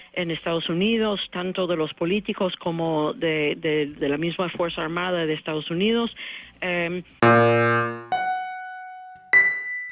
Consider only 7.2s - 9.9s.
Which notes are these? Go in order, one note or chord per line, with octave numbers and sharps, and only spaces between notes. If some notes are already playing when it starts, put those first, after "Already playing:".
A#2
F#5
B6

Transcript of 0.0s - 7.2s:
en Estados Unidos, tanto de los políticos como de, la misma Fuerza Armada de Estados Unidos. Eh,